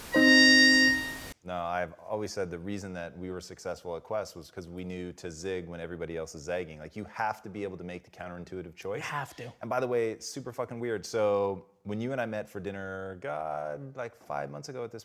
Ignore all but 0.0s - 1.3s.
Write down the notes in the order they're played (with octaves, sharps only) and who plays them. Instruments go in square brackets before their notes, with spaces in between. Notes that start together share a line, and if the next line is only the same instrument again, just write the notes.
[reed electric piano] C4 D#4 C5 [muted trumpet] A#5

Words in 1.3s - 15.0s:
No, I've always said the reason that we were successful at Quest was because we knew to zig when everybody else is zagging. Like you have to be able to make the counterintuitive choice. You have to. And by the way, it's super fucking weird. So when you and I met for dinner, God, like five months ago at this